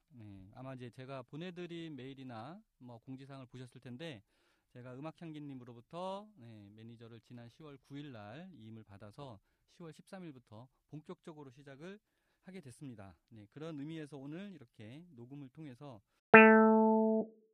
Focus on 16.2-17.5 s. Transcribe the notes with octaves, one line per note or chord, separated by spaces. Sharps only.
A3